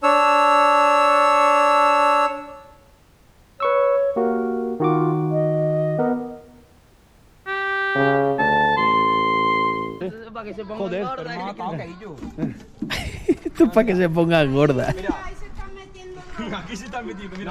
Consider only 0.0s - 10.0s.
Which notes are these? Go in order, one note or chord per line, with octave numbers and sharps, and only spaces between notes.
D4 C#5 E6
B4 C#5 C#6 E6
A#3 F#4 G4 A#4
D#3 F4 F#4 D6
D#5
B3 A#4
G4
C#3
D2 A5
A1 C6